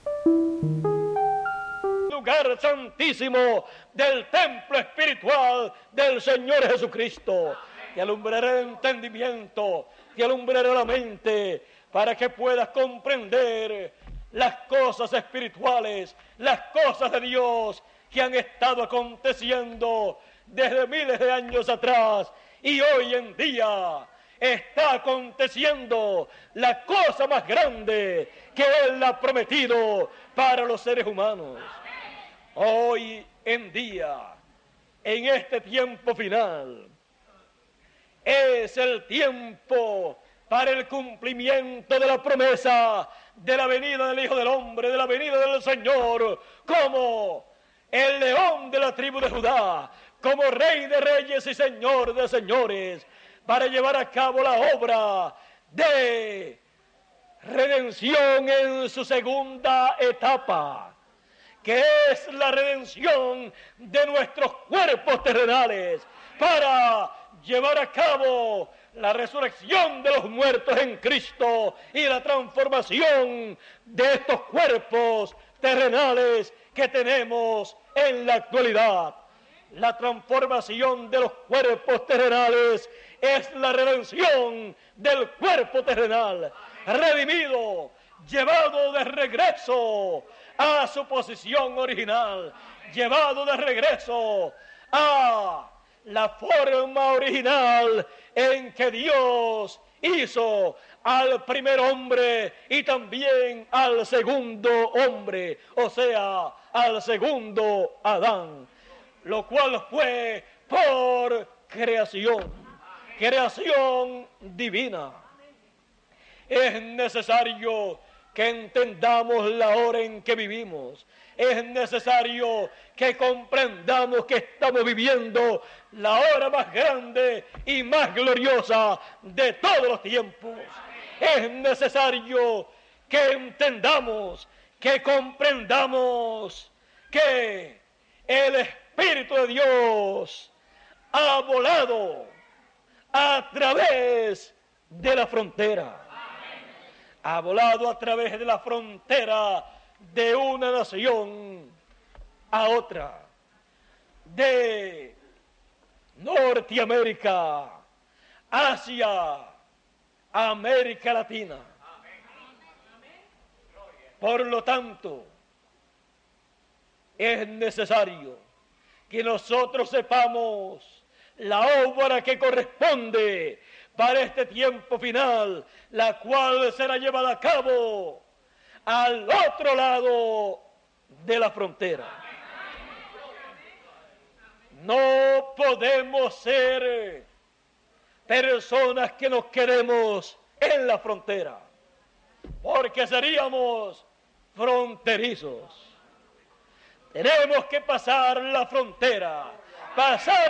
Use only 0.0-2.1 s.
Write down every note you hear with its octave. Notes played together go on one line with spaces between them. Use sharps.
D5
E4
D#3
G#4
G5
F6
G4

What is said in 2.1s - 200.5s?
lugar santísimo del templo espiritual del Señor Jesucristo. Te alumbrará el entendimiento, te alumbrará la mente para que puedas comprender las cosas espirituales, las cosas de Dios que han estado aconteciendo desde miles de años atrás y hoy en día está aconteciendo la cosa más grande que Él ha prometido para los seres humanos. Hoy en día, en este tiempo final, es el tiempo para el cumplimiento de la promesa de la venida del Hijo del Hombre, de la venida del Señor, como el león de la tribu de Judá, como Rey de Reyes y Señor de Señores, para llevar a cabo la obra de redención en su segunda etapa, que es la redención de nuestros cuerpos terrenales, para llevar a cabo la resurrección de los muertos en Cristo y la transformación de estos cuerpos terrenales que tenemos en la actualidad. La transformación de los cuerpos terrenales es la redención del cuerpo terrenal, redimido, llevado de regreso a su posición original, llevado de regreso a la forma original en que Dios hizo al primer hombre y también al segundo hombre, o sea, al segundo Adán, lo cual fue por creación, creación divina. Es necesario que entendamos la hora en que vivimos. Es necesario que comprendamos que estamos viviendo la hora más grande y más gloriosa de todos los tiempos. Es necesario que entendamos, que comprendamos que el Espíritu de Dios ha volado a través de la frontera. Ha volado a través de la frontera de una nación a otra. De Norteamérica, Asia, América Latina. Por lo tanto, es necesario que nosotros sepamos la obra que corresponde para este tiempo final, la cual será llevada a cabo al otro lado de la frontera. No podemos ser personas que nos quedemos en la frontera, porque seríamos fronterizos. Tenemos que pasar la frontera, pasar